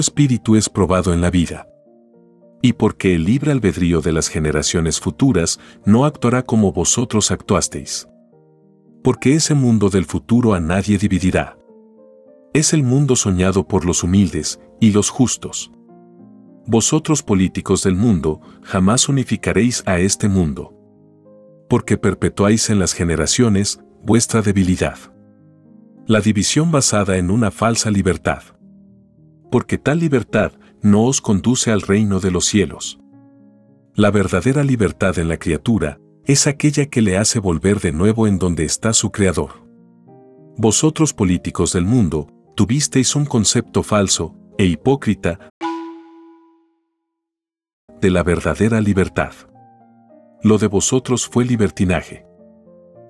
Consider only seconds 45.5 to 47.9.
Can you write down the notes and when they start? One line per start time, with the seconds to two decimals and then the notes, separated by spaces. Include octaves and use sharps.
45.61 E4 G#5 B5